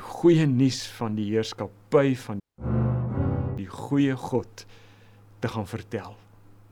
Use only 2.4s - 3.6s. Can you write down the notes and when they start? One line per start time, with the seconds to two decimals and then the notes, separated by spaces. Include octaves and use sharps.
2.61 D2 B2 F3 G#3 A3
3.09 F1 E2 G2 C3 B3 C#4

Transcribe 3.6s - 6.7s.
die goeie God te gaan vertel.